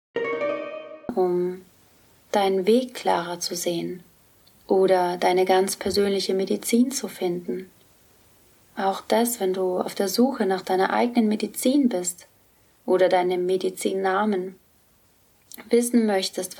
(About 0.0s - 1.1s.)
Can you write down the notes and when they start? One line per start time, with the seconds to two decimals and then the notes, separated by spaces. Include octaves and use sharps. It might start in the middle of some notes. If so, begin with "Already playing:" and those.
0.16 A#4
0.24 C#5
0.33 D#4
0.41 D5
0.49 D#5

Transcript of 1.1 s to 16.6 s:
um deinen Weg klarer zu sehen oder deine ganz persönliche Medizin zu finden. Auch das, wenn du auf der Suche nach deiner eigenen Medizin bist oder deinem Medizinnamen, wissen möchtest,